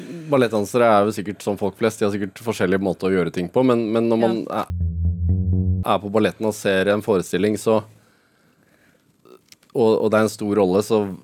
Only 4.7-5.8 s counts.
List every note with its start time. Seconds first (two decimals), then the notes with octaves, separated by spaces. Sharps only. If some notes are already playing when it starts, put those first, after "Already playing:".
Already playing: F2
4.81 E2
5.04 F2
5.29 F#2
5.52 F#2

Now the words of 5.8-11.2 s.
er på balletten og ser en forestilling, så og, og det er en stor rolle, så